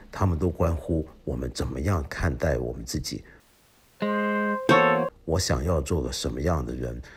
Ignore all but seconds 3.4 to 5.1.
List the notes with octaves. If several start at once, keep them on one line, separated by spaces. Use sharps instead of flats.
G#3 C5
E2 A#3 F#4 A4 C5 C#5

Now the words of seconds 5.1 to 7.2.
我想要做个什么样的人，